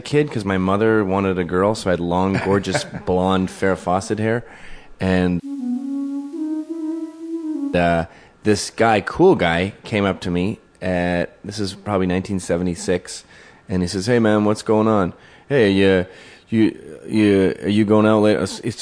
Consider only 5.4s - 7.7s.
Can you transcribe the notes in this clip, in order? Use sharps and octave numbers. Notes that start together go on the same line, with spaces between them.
C#4
B3
C#4
E4
D#4
E4
D#4
E4
E4
D#4
C#4